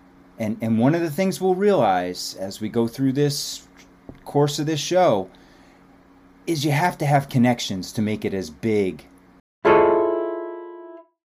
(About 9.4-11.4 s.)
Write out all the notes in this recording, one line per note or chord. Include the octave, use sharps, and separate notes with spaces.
E4 F4 G#4 A4 C#5 D#5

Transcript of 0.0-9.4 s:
And and one of the things we'll realize as we go through this course of this show is you have to have connections to make it as big